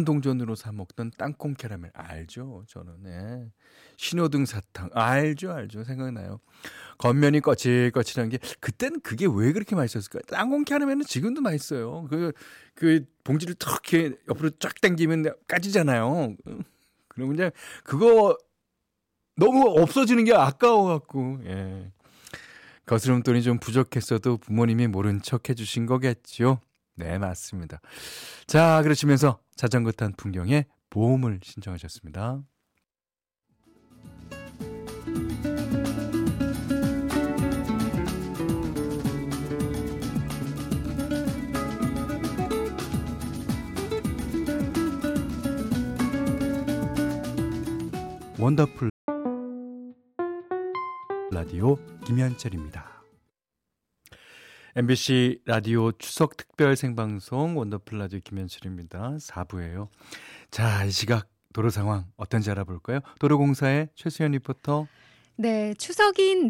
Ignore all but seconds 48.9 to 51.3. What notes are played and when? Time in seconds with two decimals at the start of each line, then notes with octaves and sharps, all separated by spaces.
49.08 D4
49.25 B3
50.19 F4
50.51 F#4
50.75 C6
51.10 G4